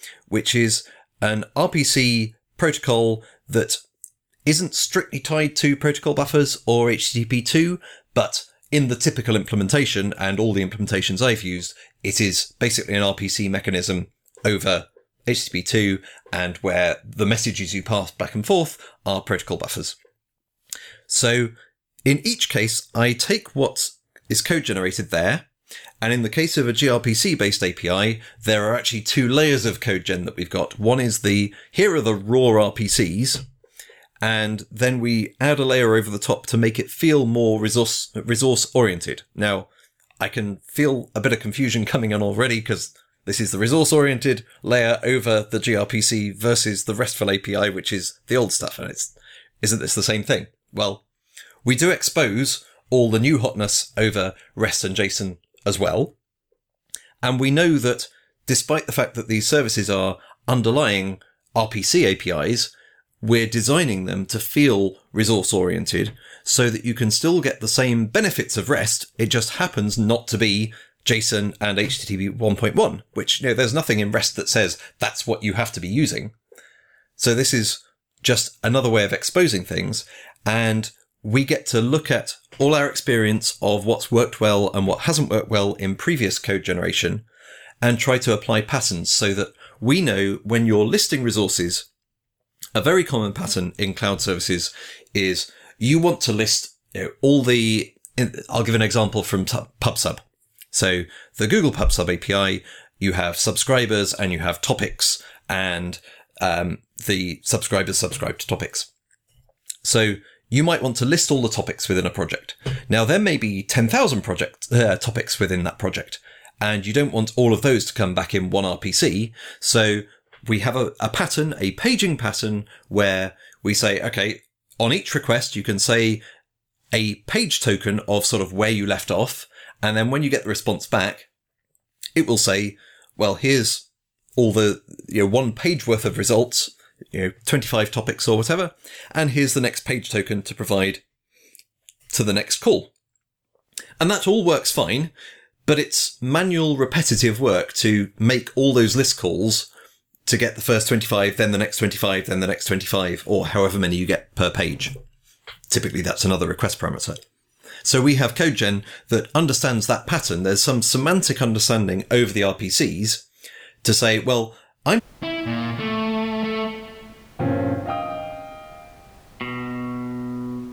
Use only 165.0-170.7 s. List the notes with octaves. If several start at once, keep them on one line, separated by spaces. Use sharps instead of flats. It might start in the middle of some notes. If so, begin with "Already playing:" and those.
E4
A#2
A3
A3
G2 A#2 F3 C4 C#4
D#5 F5 G5 D#6
B2